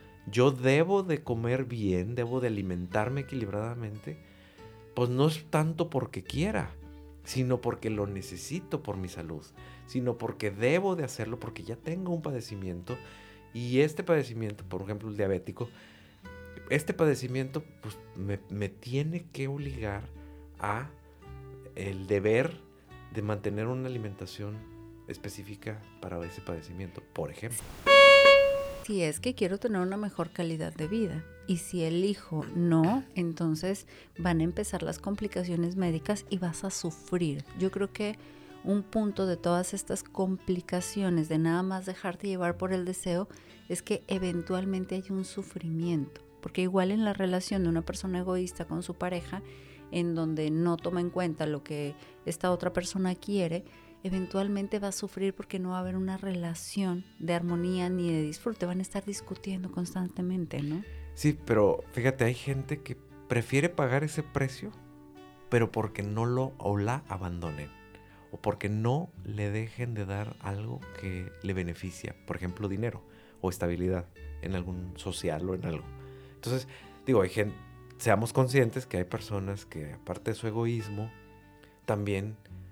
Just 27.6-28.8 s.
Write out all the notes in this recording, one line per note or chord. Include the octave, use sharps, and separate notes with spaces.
C#5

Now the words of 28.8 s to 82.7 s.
Si es que quiero tener una mejor calidad de vida y si elijo no, entonces van a empezar las complicaciones médicas y vas a sufrir. Yo creo que un punto de todas estas complicaciones de nada más dejarte llevar por el deseo es que eventualmente hay un sufrimiento, porque igual en la relación de una persona egoísta con su pareja, en donde no toma en cuenta lo que esta otra persona quiere, eventualmente va a sufrir porque no va a haber una relación de armonía ni de disfrute, van a estar discutiendo constantemente, ¿no? Sí, pero fíjate, hay gente que prefiere pagar ese precio, pero porque no lo o la abandonen porque no le dejen de dar algo que le beneficia, por ejemplo, dinero o estabilidad en algún social o en algo. Entonces, digo, hay seamos conscientes que hay personas que aparte de su egoísmo, también